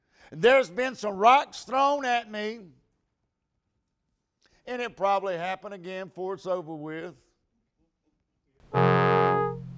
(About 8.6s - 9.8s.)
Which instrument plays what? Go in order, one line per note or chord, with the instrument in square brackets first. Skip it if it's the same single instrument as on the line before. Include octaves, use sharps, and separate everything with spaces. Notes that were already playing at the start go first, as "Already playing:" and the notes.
[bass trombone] F#2 [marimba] C3 F3 [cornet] G#4 [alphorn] A#4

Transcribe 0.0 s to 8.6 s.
There's been some rocks thrown at me, and it probably happen again before it's over with.